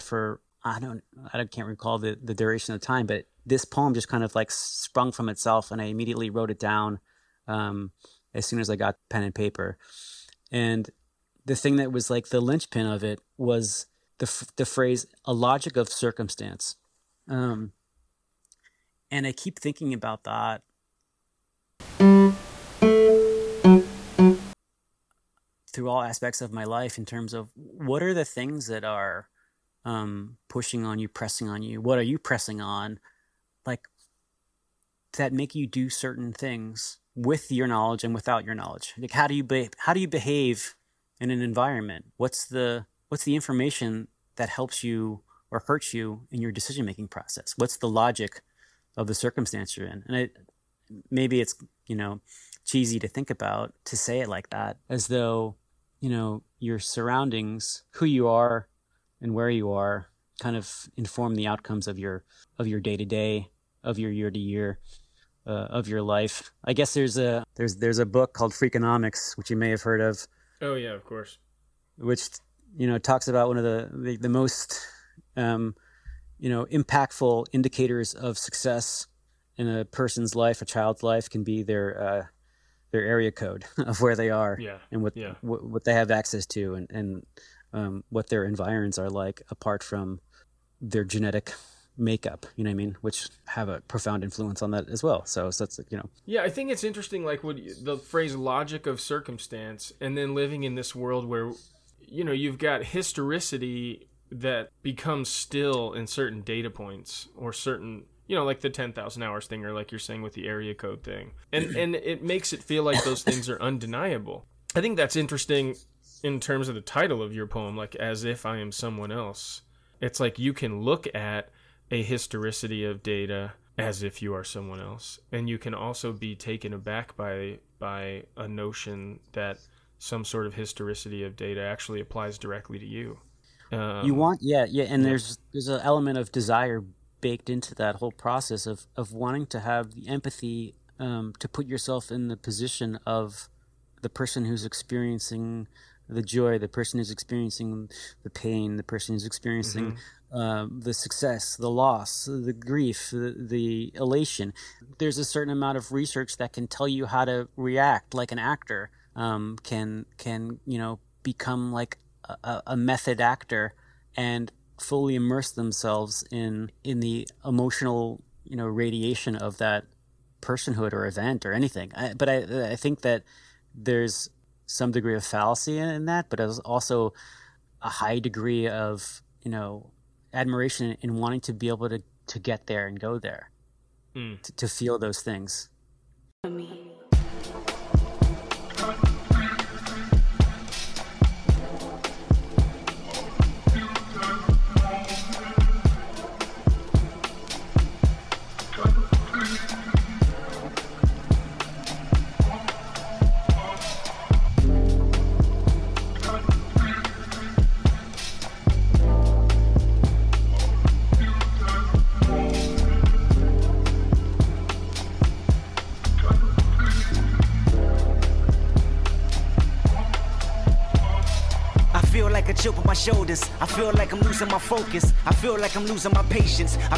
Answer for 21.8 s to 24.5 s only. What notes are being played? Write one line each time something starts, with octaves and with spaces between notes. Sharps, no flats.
G3
A3
F#3
F#3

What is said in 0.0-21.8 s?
for I don't I can't recall the the duration of time, but this poem just kind of like sprung from itself, and I immediately wrote it down. Um, as soon as I got pen and paper, and the thing that was like the linchpin of it was the f- the phrase "a logic of circumstance," um, and I keep thinking about that